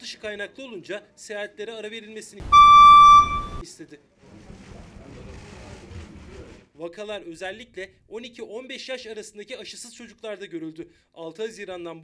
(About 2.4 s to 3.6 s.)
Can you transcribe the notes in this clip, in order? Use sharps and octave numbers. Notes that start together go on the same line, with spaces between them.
D6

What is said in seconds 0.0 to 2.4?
dışı kaynaklı olunca seyahatlere ara verilmesini